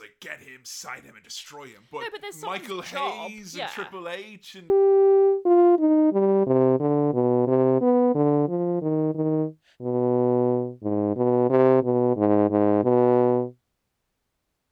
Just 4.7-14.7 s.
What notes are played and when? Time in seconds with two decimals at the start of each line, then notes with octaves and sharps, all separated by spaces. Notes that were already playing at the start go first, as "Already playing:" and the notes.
Already playing: G4
5.45 F4
5.79 D#4
6.13 G3
6.47 C3
6.80 D3
7.14 B2
7.47 C3
7.81 B3
8.15 D3
8.48 F3
8.82 D#3
9.15 D#3
9.82 B2
10.83 G#2
11.16 B2
11.50 C3
11.84 B2
12.17 G#2
12.51 G#2
12.84 B2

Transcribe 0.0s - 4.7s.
like get him, sign him, and destroy him. But, No, but there's Michael Hayes yeah. and Triple H and